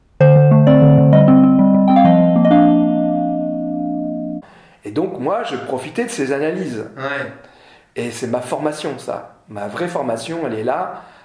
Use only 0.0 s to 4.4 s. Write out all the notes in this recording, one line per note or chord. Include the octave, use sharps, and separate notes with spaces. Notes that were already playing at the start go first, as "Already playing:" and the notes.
D3 C5
D3
A3
C4 D5
D3
D3
G3 D#5
C4
C4
G3
G3
C4 G5
F5
F3 D#5
F3
A#3
D#5
D4 F5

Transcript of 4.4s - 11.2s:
Et donc, moi, je profitais de ses analyses. Ouais. Et c'est ma formation, ça. Ma vraie formation, elle est là,